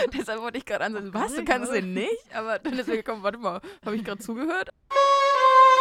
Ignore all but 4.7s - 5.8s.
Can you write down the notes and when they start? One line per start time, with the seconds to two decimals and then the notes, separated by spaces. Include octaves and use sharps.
4.93 C#5
5.38 C5